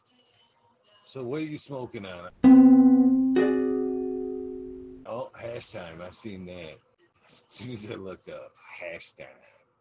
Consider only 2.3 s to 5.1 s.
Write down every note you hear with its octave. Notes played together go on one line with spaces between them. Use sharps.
B3 C4
F#4 G#4 D5